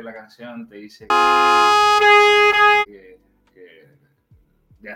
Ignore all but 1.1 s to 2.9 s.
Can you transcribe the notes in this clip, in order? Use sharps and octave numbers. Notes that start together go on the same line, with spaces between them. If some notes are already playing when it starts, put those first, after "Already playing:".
Already playing: C4 F4 G#4
G#4
G#4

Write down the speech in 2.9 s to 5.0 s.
que, ya